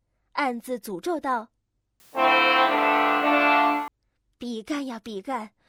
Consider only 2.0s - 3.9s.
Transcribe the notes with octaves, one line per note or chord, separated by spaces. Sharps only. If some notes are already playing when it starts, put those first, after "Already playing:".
D3 F3 A3 C4 E4
G2 D3 F3 A3 D4
D3 A3 D4 F4